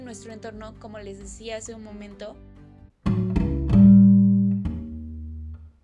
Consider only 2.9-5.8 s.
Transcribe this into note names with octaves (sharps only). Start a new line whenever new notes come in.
A2 F#3
C#2 E4
A2 G3
D#2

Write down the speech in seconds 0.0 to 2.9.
nuestro entorno, como les decía hace un momento,